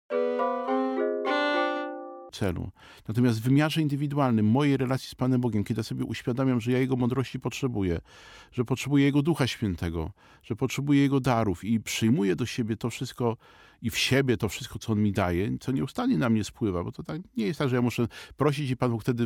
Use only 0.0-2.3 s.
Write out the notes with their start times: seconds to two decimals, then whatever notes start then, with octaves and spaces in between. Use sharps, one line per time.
0.10 B3 G#4 B4 D5
0.39 C5 F5 B5 D6
0.67 C4 G#4 C5 G5 C6
0.97 F4 G#4 C5 D#5
1.25 D4 G4 C5 G5 C6
1.54 F4 C5 G5 D6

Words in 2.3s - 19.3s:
celu. Natomiast w wymiarze indywidualnym mojej relacji z Panem Bogiem, kiedy sobie uświadamiam, że ja Jego mądrości potrzebuję, że potrzebuję Jego Ducha Świętego, że potrzebuję Jego darów i przyjmuję do siebie to wszystko i w siebie to wszystko, co On mi daje, co nieustannie na mnie spływa, bo to tak nie jest tak, że ja muszę prosić i Pan Bóg wtedy